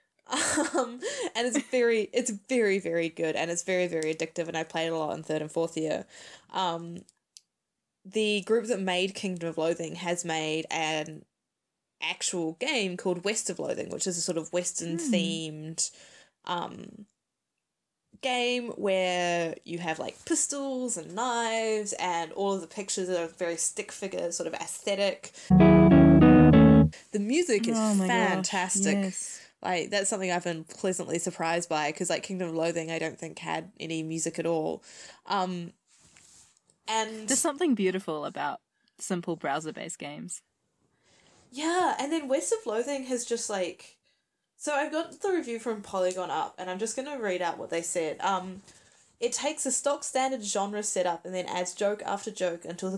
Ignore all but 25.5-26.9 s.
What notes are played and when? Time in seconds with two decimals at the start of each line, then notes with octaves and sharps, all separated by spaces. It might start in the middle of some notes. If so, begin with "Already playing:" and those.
Already playing: D#2 F#3
25.60 E4 G#4
25.91 D#2 C#4 E4
26.21 B3 D#4
26.38 D#2
26.53 A3 C#4